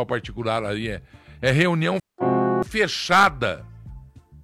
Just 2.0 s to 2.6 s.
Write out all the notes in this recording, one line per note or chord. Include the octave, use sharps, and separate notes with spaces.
C3 F3 G#3 C4 F#4